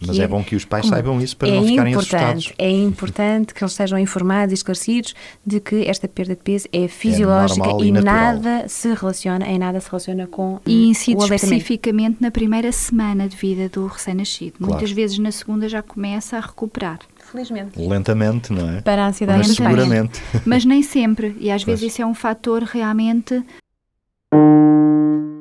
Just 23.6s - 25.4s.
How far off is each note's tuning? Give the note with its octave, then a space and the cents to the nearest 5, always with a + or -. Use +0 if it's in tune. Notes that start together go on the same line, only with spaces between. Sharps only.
D#3 -45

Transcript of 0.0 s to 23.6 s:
Mas é, é, bom que os pais saibam isso para é não ficarem importante, assustados. É importante que eles sejam informados e esclarecidos de que esta perda de peso é fisiológica é e, e nada se relaciona, em nada se relaciona com e incide o especificamente na primeira semana de vida do recém-nascido. Claro. Muitas vezes na segunda já começa a recuperar. Felizmente. Lentamente, não é? Para a ansiedade Mas seguramente. Mas nem sempre. E às Pois. vezes isso é um fator realmente